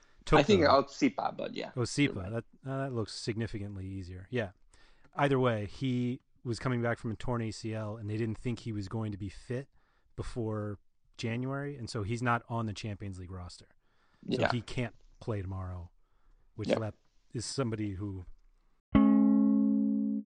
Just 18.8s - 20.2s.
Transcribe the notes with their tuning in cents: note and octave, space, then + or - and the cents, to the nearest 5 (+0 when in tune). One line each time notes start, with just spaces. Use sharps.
G#3 +45 C#4 -25